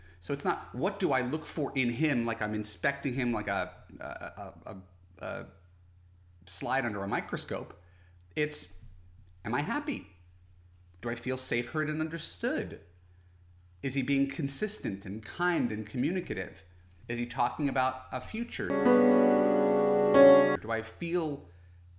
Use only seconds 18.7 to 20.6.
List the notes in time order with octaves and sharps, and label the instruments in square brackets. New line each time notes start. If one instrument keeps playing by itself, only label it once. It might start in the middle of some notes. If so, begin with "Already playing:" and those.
Already playing: [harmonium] C#3 G3 D4 F#4 [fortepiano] C#4
[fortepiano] B3
C#4